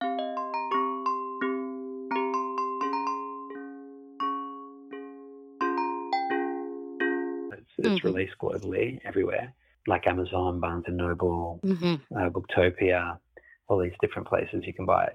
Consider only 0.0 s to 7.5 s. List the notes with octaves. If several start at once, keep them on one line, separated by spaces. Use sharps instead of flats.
C4 G4 F5
D#5
C6
A#5
C4 G4 C#6
C6
C4 G4
C4 G4 A#5
C6
C6
C#4 G#4 C6
A#5
C6
C#4 G#4
C#4 G#4 C#6
C#4 G#4
C#4 F4 G#4 C6
A#5
G5
C#4 F4 G#4
C#4 F4 G#4